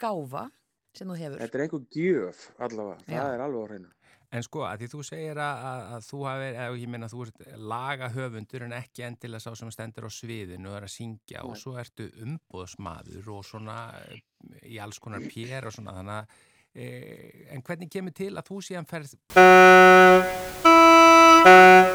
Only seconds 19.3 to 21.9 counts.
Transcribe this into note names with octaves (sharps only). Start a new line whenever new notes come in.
F#3
E4
F#3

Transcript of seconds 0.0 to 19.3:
gáfa sem þú hefur. þetta er einhver gjöf allavega, Já. það er alveg á hreinu En sko, að því þú segir að, að, að þú hafi, eða ég meina þú ert lagahöfundur en ekki endilega sá sem stendur á sviðinu og er að syngja og Nei. svo ertu umbóðsmaður og svona eh, í alls konar pér og svona þannig að e, en hvernig kemur til að þú síðan ferð